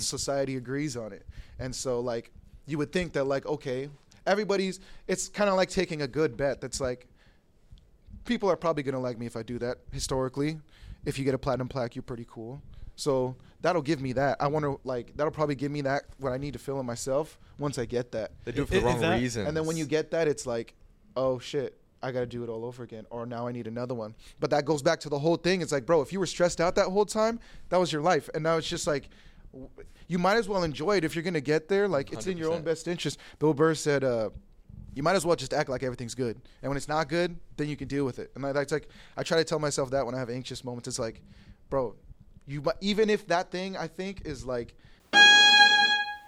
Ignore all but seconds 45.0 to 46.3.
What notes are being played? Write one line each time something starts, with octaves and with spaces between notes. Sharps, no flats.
G#5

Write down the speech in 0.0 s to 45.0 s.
society agrees on it. And so like you would think that like okay everybody's it's kind of like taking a good bet that's like people are probably gonna like me if I do that. Historically, if you get a platinum plaque, you're pretty cool. So that'll give me that. I want to like that'll probably give me that what I need to fill in myself once I get that. They do it for I- the wrong that- reasons. And then when you get that, it's like, oh shit, I got to do it all over again. Or now I need another one. But that goes back to the whole thing. It's like, bro, if you were stressed out that whole time, that was your life. And now it's just like, you might as well enjoy it if you're going to get there. Like, it's in your own best interest. Bill Burr said, uh, you might as well just act like everything's good. And when it's not good, then you can deal with it. And that's like, I try to tell myself that when I have anxious moments. It's like, bro, you even if that thing I think is like,